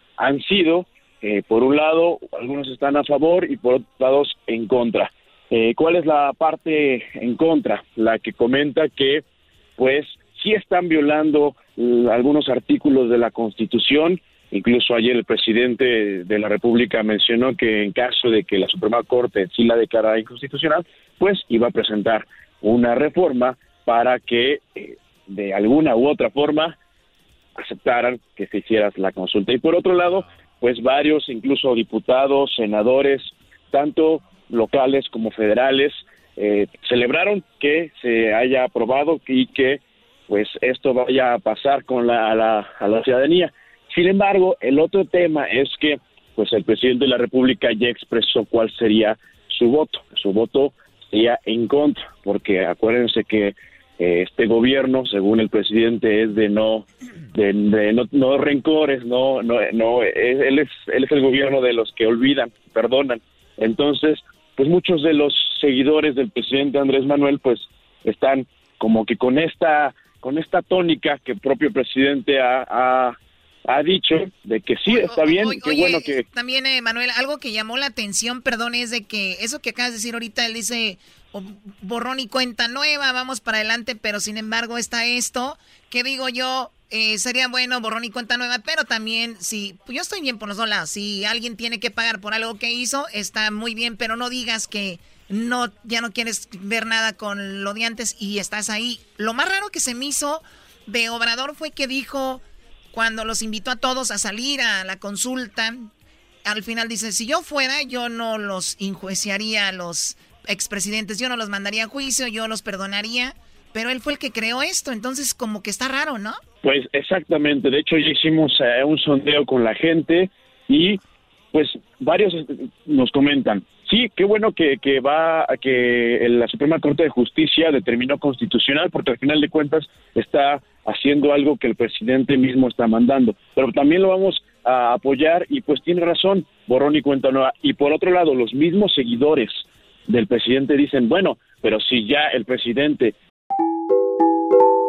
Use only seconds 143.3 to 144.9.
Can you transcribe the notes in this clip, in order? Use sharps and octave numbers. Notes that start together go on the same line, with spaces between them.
G5
E4 G#5
G4 B4
E4 G#5
G4 B4
A5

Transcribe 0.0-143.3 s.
han sido, eh, por un lado, algunos están a favor y por otro lado en contra. Eh, ¿Cuál es la parte en contra? La que comenta que, pues, sí están violando algunos artículos de la Constitución. Incluso ayer el presidente de la República mencionó que en caso de que la Suprema Corte sí la declarara inconstitucional, pues iba a presentar una reforma para que eh, de alguna u otra forma aceptaran que se hiciera la consulta. Y por otro lado, pues varios, incluso diputados, senadores, tanto locales como federales eh, celebraron que se haya aprobado y que pues esto vaya a pasar con la, a, la, a la ciudadanía. Sin embargo, el otro tema es que pues el presidente de la República ya expresó cuál sería su voto. Su voto sería en contra, porque acuérdense que eh, este gobierno, según el presidente, es de no de, de no, no, rencores, no no no es, él es él es el gobierno de los que olvidan, perdonan. Entonces, pues muchos de los seguidores del presidente Andrés Manuel pues están como que con esta con esta tónica que el propio presidente ha, ha, ha dicho de que sí está bien, oye, qué bueno que también eh, Manuel algo que llamó la atención, perdón, es de que eso que acabas de decir ahorita él dice oh, borrón y cuenta nueva, vamos para adelante, pero sin embargo está esto, que digo yo, eh, sería bueno borrón y cuenta nueva, pero también si yo estoy bien por los dos lados, si alguien tiene que pagar por algo que hizo, está muy bien, pero no digas que no ya no quieres ver nada con lo de antes y estás ahí. Lo más raro que se me hizo de Obrador fue que dijo cuando los invitó a todos a salir a la consulta, al final dice, si yo fuera, yo no los enjuiciaría a los expresidentes, yo no los mandaría a juicio, yo los perdonaría, pero él fue el que creó esto, entonces como que está raro, ¿no? Pues exactamente, de hecho ya hicimos eh, un sondeo con la gente y pues varios nos comentan, sí, qué bueno que, que va que la Suprema Corte de Justicia determinó constitucional porque al final de cuentas está haciendo algo que el presidente mismo está mandando, pero también lo vamos a apoyar y pues tiene razón, borrón y cuenta nueva. Y por otro lado, los mismos seguidores del presidente dicen, bueno, pero si ya el presidente